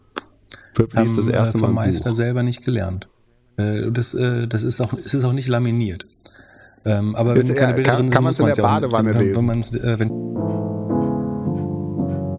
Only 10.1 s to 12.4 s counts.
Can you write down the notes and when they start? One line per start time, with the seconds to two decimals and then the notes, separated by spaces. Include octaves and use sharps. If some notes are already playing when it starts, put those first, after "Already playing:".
Already playing: A#2 F3 A3 D4
10.36 G#2 E3 A3
10.89 E2 C#3 E3 G#3 C#4
11.43 G2 D3 F3
11.97 F#2 C#3 E3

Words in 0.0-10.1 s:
Pip liest das erste äh, Mal. Vom Meister Buch. selber nicht gelernt. Äh, das, äh, das ist auch, es ist auch nicht laminiert. Ähm, aber wenn keine Bilder kann, drin sind, muss man es ja auch, wenn, wenn, wenn,